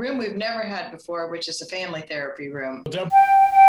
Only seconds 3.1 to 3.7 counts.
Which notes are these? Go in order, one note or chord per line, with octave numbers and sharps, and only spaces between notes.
G5
G5